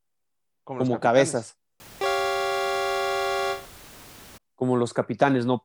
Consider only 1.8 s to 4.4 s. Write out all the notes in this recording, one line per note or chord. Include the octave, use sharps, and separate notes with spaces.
G4 C#5 F5